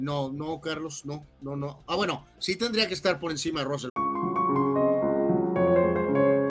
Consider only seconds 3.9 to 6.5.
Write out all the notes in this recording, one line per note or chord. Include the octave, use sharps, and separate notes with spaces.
C#2 C#6
C6
F#3
C#6
C#3
C6
C4 D#5
C#2
F#3
F2 C#5
C#5
C5
G#3
C5
C#3
C#5